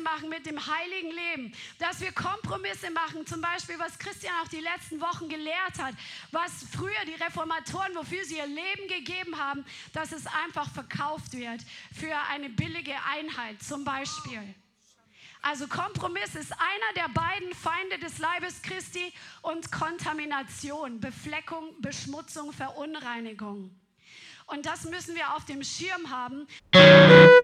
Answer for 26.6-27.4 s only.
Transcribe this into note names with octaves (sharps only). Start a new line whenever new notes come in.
D#3 F#3 C#5
B4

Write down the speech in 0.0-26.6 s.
machen mit dem heiligen Leben, dass wir Kompromisse machen, zum Beispiel, was Christian auch die letzten Wochen gelehrt hat, was früher die Reformatoren, wofür sie ihr Leben gegeben haben, dass es einfach verkauft wird für eine billige Einheit zum Beispiel. Also Kompromiss ist einer der beiden Feinde des Leibes Christi und Kontamination, Befleckung, Beschmutzung, Verunreinigung. Und das müssen wir auf dem Schirm haben,